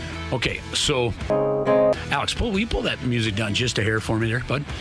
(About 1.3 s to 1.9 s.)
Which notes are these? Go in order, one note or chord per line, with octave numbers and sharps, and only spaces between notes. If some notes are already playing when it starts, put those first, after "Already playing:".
Already playing: C#3 G#3 C4 D#4
C#3 G#3 C4 D#4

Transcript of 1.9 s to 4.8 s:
alex pull will you pull that music down just a hair for me there bud?